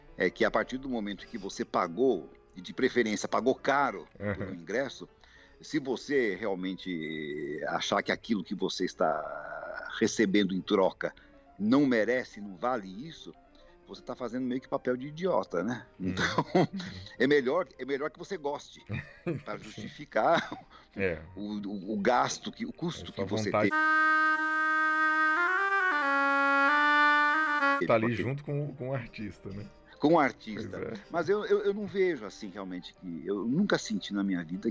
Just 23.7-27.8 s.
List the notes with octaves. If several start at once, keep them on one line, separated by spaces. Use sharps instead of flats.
D#4
D#4
F4
F#4
G4
G4
F#4
D4
C#4
D4
D#4
D4
C#4